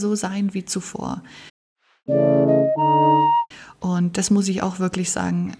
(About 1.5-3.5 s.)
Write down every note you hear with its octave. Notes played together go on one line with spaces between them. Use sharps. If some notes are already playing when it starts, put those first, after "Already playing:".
C#3 E3 A3 D5
D#5
D3 D#4 A#5